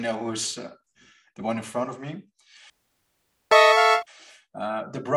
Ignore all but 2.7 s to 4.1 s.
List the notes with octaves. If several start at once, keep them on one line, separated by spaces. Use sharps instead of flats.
A4 D#5 E5 C#6
F5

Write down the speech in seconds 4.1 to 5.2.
Uh, the